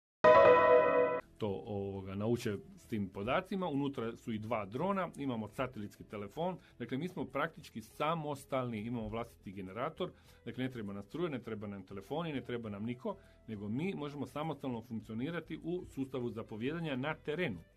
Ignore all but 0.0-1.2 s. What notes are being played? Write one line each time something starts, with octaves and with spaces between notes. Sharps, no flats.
B4 D#5
C#5 E5
B4 D#5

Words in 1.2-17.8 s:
to ovoga, nauče s tim podacima. Unutra su i dva drona, imamo satelitski telefon. Dakle, mi smo praktički samostalni, imamo vlastiti generator. Dakle, ne treba nam struje, ne treba nam telefoni, ne treba nam niko, nego mi možemo samostalno funkcionirati u sustavu zapovjedanja na terenu.